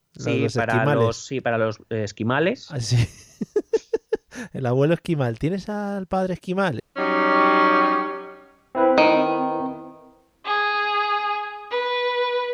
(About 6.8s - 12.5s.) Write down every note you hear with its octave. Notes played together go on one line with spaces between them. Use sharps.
F#3 G3 C#4 D#4 G4
C4 E4 B4
D#3
G#4
B4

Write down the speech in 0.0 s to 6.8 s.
los- Sí, los para los, sí, para los eh, esquimales. Ah, sí. El abuelo esquimal. ¿Tienes al padre esquimal?